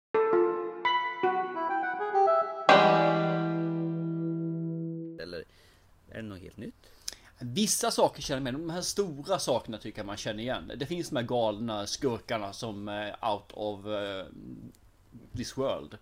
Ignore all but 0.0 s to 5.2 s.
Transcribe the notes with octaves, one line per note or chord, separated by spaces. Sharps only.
A4
F4
B5
F#4
E4
G5
F#5
G#4
G4
E5
E3 G3 G#3 G4 F#5